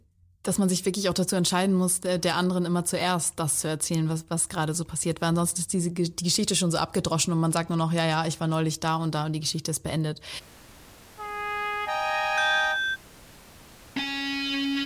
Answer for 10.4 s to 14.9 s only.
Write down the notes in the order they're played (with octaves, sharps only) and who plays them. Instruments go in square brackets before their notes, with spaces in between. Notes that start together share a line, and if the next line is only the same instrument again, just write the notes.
[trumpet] G#4
[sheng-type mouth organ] D#5 G5 A#5 [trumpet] G#5
[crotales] G6
[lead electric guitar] C#4 G#5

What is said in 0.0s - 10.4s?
dass man sich wirklich auch dazu entscheiden muss, der, der anderen immer zuerst das zu erzählen, was, was gerade so passiert. Weil ansonsten ist diese die Geschichte schon so abgedroschen und man sagt nur noch, ja, ja, ich war neulich da und da und die Geschichte ist beendet.